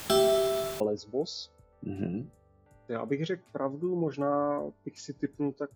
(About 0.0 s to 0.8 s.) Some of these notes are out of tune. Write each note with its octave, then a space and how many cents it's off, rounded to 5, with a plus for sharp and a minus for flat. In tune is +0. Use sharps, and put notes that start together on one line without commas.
G4 -10 E5 +0